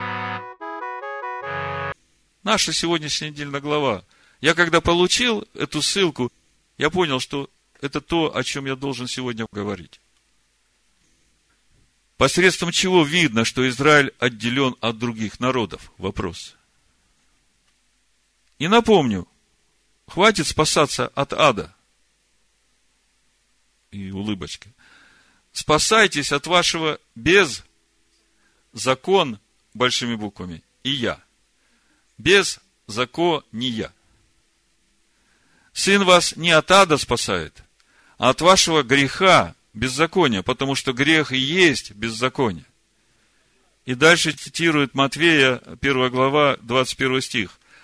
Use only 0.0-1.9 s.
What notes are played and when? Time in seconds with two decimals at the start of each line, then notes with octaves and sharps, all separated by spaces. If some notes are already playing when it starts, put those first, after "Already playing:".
Already playing: G#2 F#3 B3 F#4 B4
0.61 E4 G#4
0.81 F#4 B4
1.02 G#4 C#5
1.22 F#4 B4
1.42 F#2 C#3 E3 G#4 C#5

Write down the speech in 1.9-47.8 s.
Наша сегодняшняя недельная глава. Я когда получил эту ссылку, я понял, что это то, о чем я должен сегодня говорить. Посредством чего видно, что Израиль отделен от других народов? Вопрос. И напомню, хватит спасаться от ада. И улыбочка. Спасайтесь от вашего без закон большими буквами и я. Без закония. Сын вас не от ада спасает, а от вашего греха, беззакония, потому что грех и есть беззаконие. И дальше цитирует Матвея, 1 глава, 21 стих.